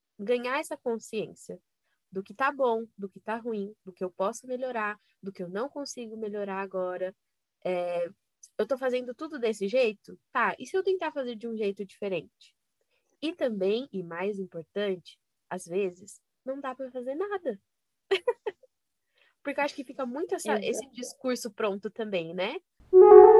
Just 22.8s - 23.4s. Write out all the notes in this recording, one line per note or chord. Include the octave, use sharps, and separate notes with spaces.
F#4
G#4
F#4
A4